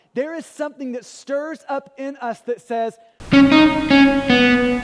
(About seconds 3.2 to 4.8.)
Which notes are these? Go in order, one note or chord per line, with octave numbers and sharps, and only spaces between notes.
C#4
D#4
C#4
B3